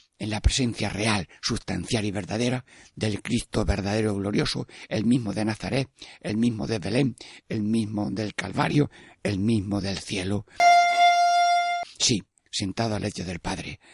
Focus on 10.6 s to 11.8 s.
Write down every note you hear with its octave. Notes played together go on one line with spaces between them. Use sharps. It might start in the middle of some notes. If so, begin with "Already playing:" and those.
Already playing: F5
F5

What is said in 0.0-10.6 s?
en la presencia real, sustancial y verdadera del Cristo verdadero glorioso, el mismo de Nazaret, el mismo de Belén, el mismo del Calvario, el mismo del cielo.